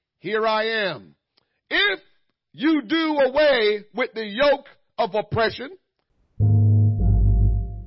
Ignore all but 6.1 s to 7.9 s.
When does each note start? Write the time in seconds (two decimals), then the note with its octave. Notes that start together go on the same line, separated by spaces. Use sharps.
6.40 G#2 D#3 A#3
6.98 G#1 G2 F3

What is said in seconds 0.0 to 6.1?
here I am. If you do away with the yoke of oppression,